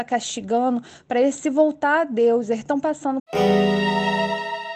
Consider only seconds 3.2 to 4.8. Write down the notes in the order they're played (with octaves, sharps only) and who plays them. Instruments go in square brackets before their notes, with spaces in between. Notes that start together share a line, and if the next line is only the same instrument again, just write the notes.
[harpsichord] E2 G3 B3 [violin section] E5 A#5